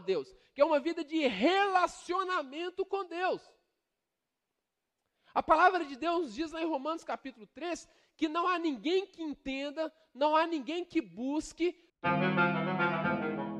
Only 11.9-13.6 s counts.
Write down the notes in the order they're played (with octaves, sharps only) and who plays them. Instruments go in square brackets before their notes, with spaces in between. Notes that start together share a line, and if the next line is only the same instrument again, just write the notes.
[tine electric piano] D#3 G3 C4 E4 [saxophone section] F3
[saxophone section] F#3
F3
E3
F#3
F3
E3
[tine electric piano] E3 G#3 B3 E4 [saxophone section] F3
[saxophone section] D#3
C#3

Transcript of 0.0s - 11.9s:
Deus, que é uma vida de relacionamento com Deus. A palavra de Deus diz lá em Romanos capítulo 3 que não há ninguém que entenda, não há ninguém que busque,